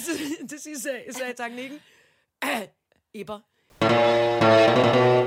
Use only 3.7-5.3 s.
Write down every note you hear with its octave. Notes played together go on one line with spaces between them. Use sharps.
A2
A#2
A2
A#2
B2
A#2
B2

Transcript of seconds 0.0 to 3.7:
til sidst sagde, sagde teknikken, Ibber,